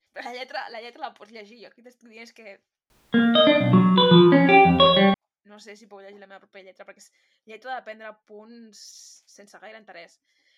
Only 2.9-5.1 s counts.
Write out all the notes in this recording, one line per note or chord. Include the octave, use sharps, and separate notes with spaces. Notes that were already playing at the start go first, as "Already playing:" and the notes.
A#3
D#5
D4
B1
F#3
B4
F3
C#4
G4
F2
C#5
G3